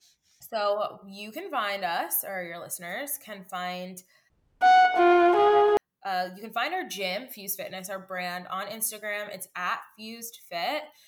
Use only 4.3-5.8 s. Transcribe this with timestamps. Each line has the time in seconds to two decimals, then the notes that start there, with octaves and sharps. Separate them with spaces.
4.63 F#5
4.97 F4
5.36 G#4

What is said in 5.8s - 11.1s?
uh, you can find our gym, Fused Fitness, our brand, on Instagram. It's at Fused Fit.